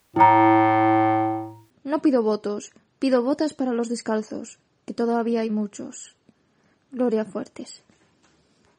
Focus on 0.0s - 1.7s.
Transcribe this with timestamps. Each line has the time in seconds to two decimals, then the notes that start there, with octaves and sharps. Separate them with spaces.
0.16 A2 E4 A#5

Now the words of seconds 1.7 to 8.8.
No pido votos, pido botas para los descalzos, que todavía hay muchos. Gloria Fuertes.